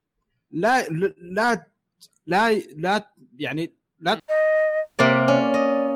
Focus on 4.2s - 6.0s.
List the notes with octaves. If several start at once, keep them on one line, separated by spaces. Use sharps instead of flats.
D#5
C3 A#3 D5 E5
C#4 D5
D#5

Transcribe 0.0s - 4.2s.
لا لا لا لا يعني لا مم.